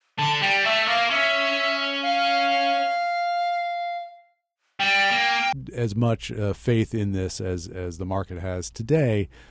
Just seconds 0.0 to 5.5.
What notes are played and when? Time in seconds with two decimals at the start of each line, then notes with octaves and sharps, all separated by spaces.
0.18 D3 A5
0.41 G3 G5
0.65 A3 E5
0.87 A#3 F5
1.10 C#4 E5
2.03 F5
4.79 G3 G5
5.11 A#3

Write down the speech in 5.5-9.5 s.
as much uh, faith in this as as the market has today